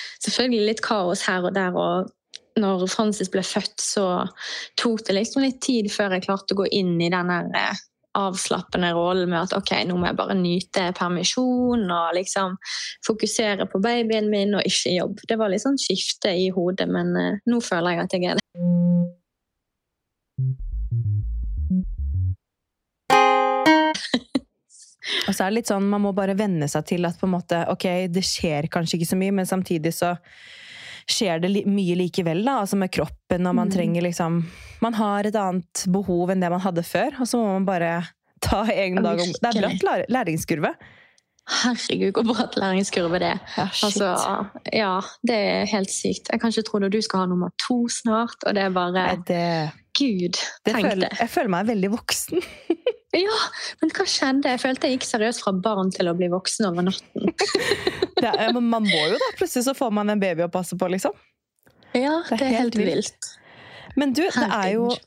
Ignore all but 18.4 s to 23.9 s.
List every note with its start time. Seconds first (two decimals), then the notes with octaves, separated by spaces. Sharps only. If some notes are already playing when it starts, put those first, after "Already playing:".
18.57 F3
20.38 C3
20.59 D#1
20.72 G#1
20.91 A#2
21.05 G#2
21.22 A1
21.44 G1
21.58 D2
21.70 F#3
21.83 E1
21.98 C#2
22.14 F#2
23.10 C4 G#4
23.66 D#4